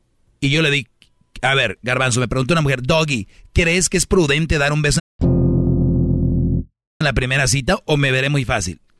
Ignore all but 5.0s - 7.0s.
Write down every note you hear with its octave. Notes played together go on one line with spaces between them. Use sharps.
E1 C3 F3